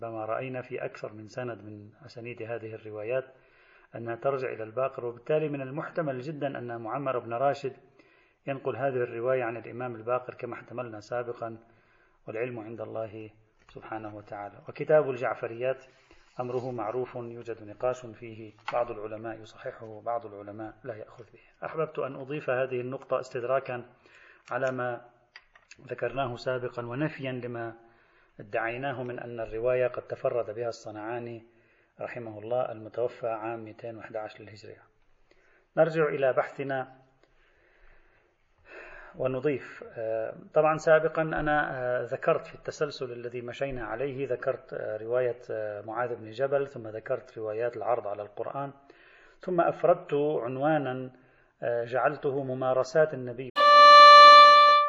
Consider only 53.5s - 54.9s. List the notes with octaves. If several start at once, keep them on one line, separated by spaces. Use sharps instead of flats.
D5